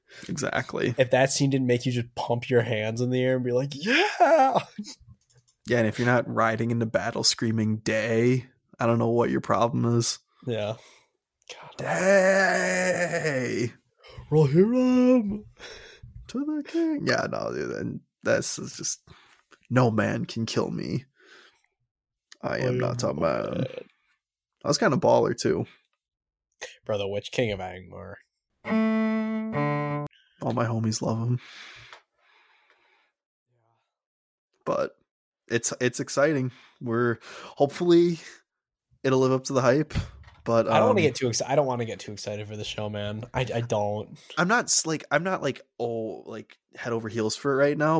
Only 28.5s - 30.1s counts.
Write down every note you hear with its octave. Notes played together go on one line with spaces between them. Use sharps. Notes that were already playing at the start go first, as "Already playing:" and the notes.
A3
D3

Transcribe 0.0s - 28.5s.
Exactly. If that scene didn't make you just pump your hands in the air and be like, yeah, Yeah, and if you're not riding into battle screaming "Day," I don't know what your problem is. yeah. God, Day Rohirrim. to the king. Yeah, no, this is just no man can kill me. I am not a man. I was kind of baller too. Bro, the Witch King of Angmar.